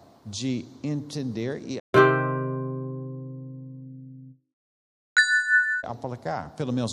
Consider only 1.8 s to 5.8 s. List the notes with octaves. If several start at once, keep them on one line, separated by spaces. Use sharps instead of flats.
C3 D#3 C4 G4
F#6 A6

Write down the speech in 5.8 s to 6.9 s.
aplicar, pelo menos